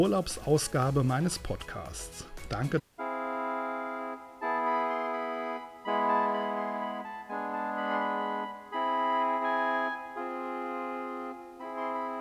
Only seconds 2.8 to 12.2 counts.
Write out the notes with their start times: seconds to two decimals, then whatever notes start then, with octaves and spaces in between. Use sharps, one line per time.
2.98 C4 E4 G#4 F5
4.41 B3 E4 G#4 A5
4.66 B5
4.90 C6
5.13 B5
5.85 G#3 B3 E4 G#4 B5
6.09 A5
6.34 B5
6.57 C6
6.81 B5
7.04 A5
7.29 G#3 B3 D4 G#4 G#5
7.53 A5
7.77 B5
7.90 C6
8.01 B5
8.72 C4 E4 G#4 B5
9.44 G#5
10.16 C4 F4 G#4
11.59 C4 E4 G#4 B5
11.77 C6
11.95 B5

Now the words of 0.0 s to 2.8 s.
Urlaubsausgabe meines Podcasts. Danke,